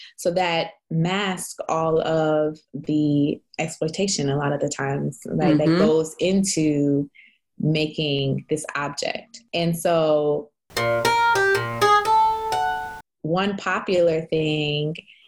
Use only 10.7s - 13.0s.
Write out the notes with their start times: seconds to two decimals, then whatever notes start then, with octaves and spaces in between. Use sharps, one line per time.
10.77 A#2
11.05 A#4
11.35 G4
11.55 A#2
11.82 G#4
12.05 A4
12.52 F#5